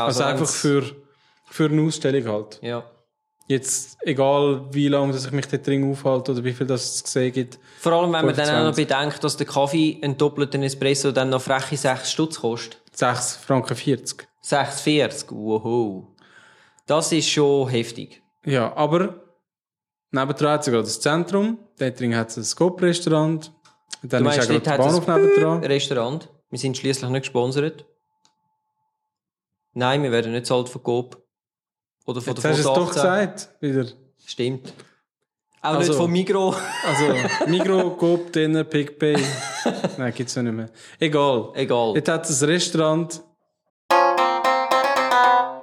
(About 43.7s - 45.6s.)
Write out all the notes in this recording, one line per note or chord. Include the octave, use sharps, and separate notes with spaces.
F3 C#4
A#3 C4
A#3 C4
C3 C4
C#4
C3 C4
B3
C3